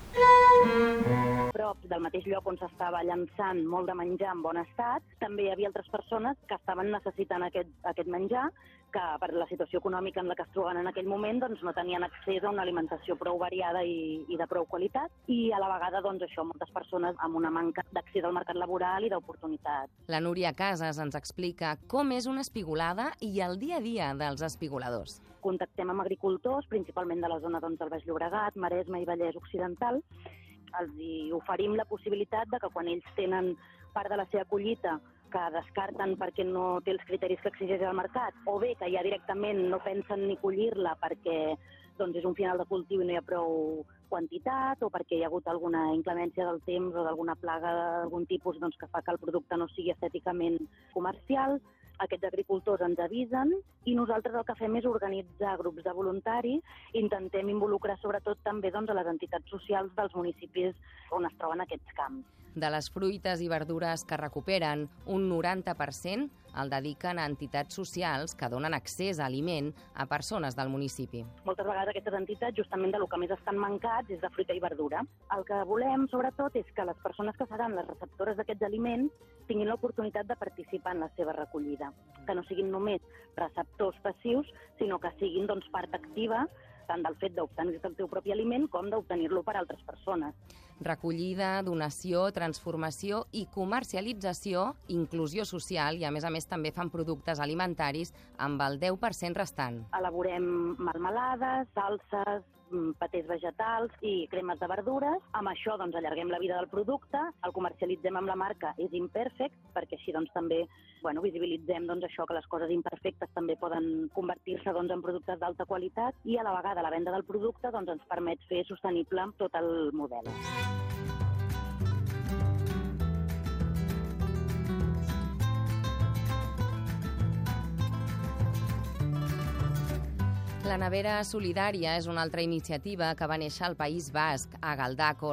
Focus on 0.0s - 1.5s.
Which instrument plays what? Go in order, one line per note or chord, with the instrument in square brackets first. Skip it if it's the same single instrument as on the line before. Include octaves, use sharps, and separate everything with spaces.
[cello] B4
A#3
B2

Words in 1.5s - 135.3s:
prop del mateix lloc on s'estava llançant molt de menjar en bon estat, també hi havia altres persones que estaven necessitant aquest, aquest menjar, que per la situació econòmica en la que es troben en aquell moment doncs, no tenien accés a una alimentació prou variada i, i de prou qualitat, i a la vegada doncs, això moltes persones amb una manca d'accés al mercat laboral i d'oportunitats. La Núria Casas ens explica com és una espigolada i el dia a dia dels espigoladors. Contactem amb agricultors, principalment de la zona doncs, del Baix Llobregat, Maresme i Vallès Occidental, els hi oferim la possibilitat de que quan ells tenen part de la seva collita que descarten perquè no té els criteris que exigeix el mercat, o bé que ja directament no pensen ni collir-la perquè doncs, és un final de cultiu i no hi ha prou quantitat, o perquè hi ha hagut alguna inclemència del temps o d'alguna plaga d'algun tipus doncs, que fa que el producte no sigui estèticament comercial, aquests agricultors ens avisen i nosaltres el que fem és organitzar grups de voluntaris, intentem involucrar sobretot també doncs, a les entitats socials dels municipis on es troben aquests camps. De les fruites i verdures que recuperen, un 90% el dediquen a entitats socials que donen accés a aliment a persones del municipi. Moltes vegades aquestes entitats justament de lo que més estan mancats és de fruita i verdura. El que volem, sobretot, és que les persones que seran les receptores d'aquests aliments tinguin l'oportunitat de participar en la seva recollida, que no siguin només receptors passius, sinó que siguin doncs, part activa tant del fet d'obtenir el teu propi aliment com d'obtenir-lo per altres persones. Recollida, donació, transformació i comercialització, inclusió social i, a més a més, també fan productes alimentaris amb el 10% restant. Elaborem melmelades, salses, patés vegetals i cremes de verdures. Amb això doncs, allarguem la vida del producte, el comercialitzem amb la marca És Imperfect, perquè així doncs, també bueno, visibilitzem doncs, això que les coses imperfectes també poden convertir-se doncs, en productes d'alta qualitat i a la vegada la venda del producte doncs, ens permet fer sostenible tot el model. La Nevera Solidària és una altra iniciativa que va néixer al País Basc, a Galdaco,